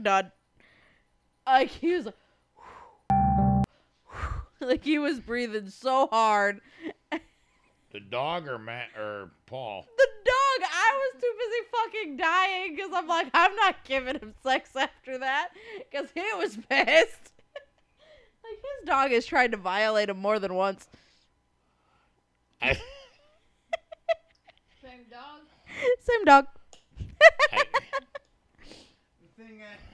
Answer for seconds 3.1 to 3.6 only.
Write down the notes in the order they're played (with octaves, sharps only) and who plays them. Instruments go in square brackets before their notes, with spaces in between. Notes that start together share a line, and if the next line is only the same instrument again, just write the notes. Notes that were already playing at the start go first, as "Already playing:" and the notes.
Already playing: [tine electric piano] D2 C3 G3 [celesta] G5
[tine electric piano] D2
C3 G3